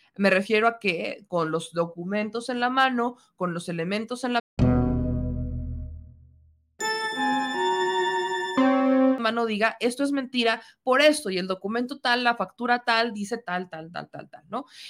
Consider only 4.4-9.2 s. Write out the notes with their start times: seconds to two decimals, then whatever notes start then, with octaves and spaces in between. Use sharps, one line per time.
4.59 D#1 B2
6.80 A4 A6
7.16 C4 G#5
7.57 F#4 A#5
8.57 C4 C#5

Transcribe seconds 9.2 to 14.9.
mano, diga, esto es mentira por esto, y el documento tal, la factura tal, dice tal, tal, tal, tal, tal, ¿no?